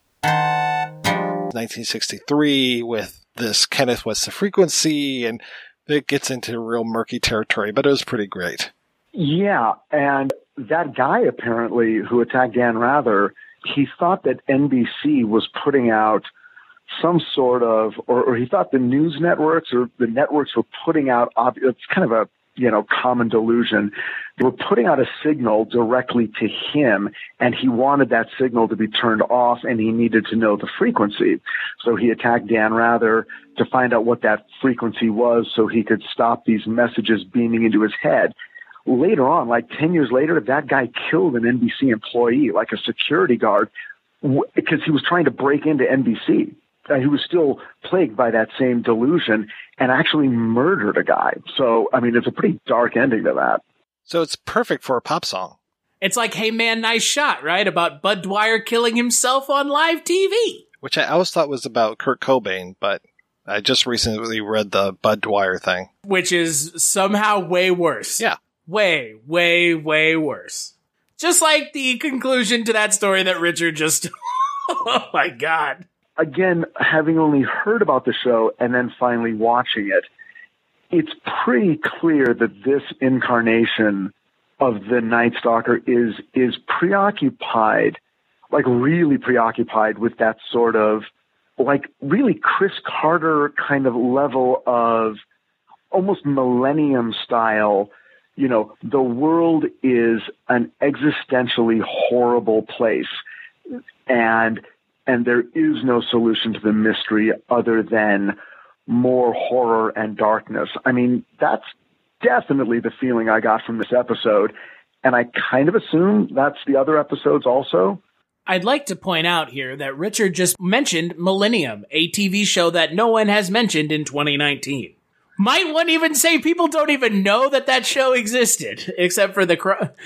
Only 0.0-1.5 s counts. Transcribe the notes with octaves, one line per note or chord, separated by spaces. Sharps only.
D#3 C5 F#5 A5
F3 G3 G#3 D4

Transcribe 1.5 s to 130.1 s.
1963 with this Kenneth What's the Frequency and it gets into real murky territory, but it was pretty great. Yeah, and that guy apparently who attacked Dan Rather he thought that NBC was putting out some sort of, or, or, he thought the news networks or the networks were putting out, it's kind of a, you know, common delusion. They were putting out a signal directly to him and he wanted that signal to be turned off and he needed to know the frequency. So he attacked Dan Rather to find out what that frequency was so he could stop these messages beaming into his head later on, like 10 years later, that guy killed an NBC employee, like a security guard, because he was trying to break into NBC. And he was still plagued by that same delusion and actually murdered a guy. So, I mean, it's a pretty dark ending to that. So it's perfect for a pop song. It's like, hey man, nice shot, right? About Bud Dwyer killing himself on live TV. Which I always thought was about Kurt Cobain, but I just recently read the Bud Dwyer thing. Which is somehow way worse. Yeah way, way, way worse. Just like the conclusion to that story that Richard just. oh my God. Again, having only heard about the show and then finally watching it, it's pretty clear that this incarnation of the Night Stalker is is preoccupied, like really preoccupied with that sort of like really Chris Carter kind of level of almost millennium style you know, the world is an existentially horrible place and and there is no solution to the mystery other than more horror and darkness. I mean, that's definitely the feeling I got from this episode. And I kind of assume that's the other episodes also. I'd like to point out here that Richard just mentioned Millennium, a TV show that no one has mentioned in 2019. Might one even say people don't even know that that show existed, except for the cro-